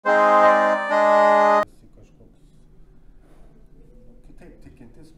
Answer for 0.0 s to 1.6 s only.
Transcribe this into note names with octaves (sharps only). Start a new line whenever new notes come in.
G#3 C4 D#4 G#4 C5
D#5
D5
G#3 D4 G#4 D#5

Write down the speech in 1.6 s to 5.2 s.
esi kažkoks nu, kitaip tikintis,